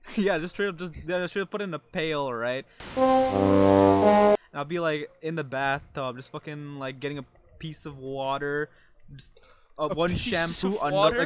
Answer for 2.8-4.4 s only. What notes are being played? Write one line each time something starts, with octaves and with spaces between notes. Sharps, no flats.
C4
G2
G#3